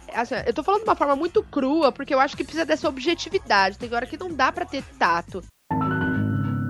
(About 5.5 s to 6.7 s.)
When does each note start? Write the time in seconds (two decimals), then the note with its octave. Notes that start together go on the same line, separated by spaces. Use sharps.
5.70 G#1 A5
5.81 E6
5.86 F#3
5.91 F#6
6.01 G#1 F#6
6.17 G#2
6.31 C#3
6.47 B3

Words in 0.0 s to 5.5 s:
Assim, eu tô falando de uma forma muito crua, porque eu acho que precisa dessa objetividade. Tem hora que não dá pra ter tato.